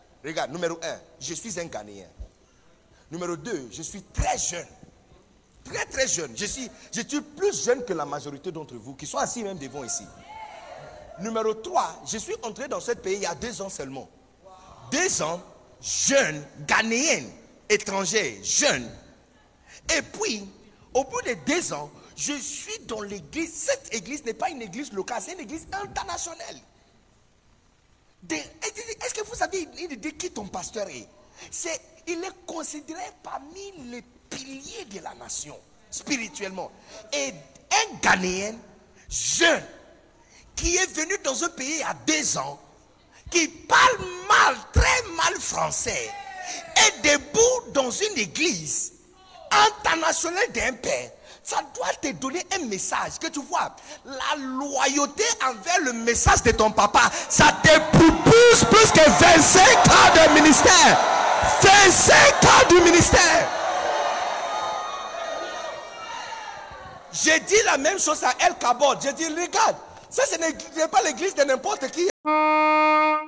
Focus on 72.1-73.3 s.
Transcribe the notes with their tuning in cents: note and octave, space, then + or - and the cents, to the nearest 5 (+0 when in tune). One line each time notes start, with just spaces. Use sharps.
D#4 -25